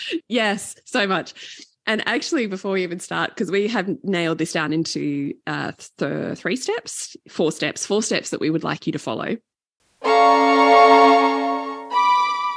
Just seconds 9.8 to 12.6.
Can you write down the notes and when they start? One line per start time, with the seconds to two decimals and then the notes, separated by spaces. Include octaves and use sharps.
10.04 C#4 A4 D5 F5 A#5 C#6
11.92 B5 D6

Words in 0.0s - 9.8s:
yes, so much. And actually, before we even start, because we haven't nailed this down into uh, th three steps, four steps, four steps that we would like you to follow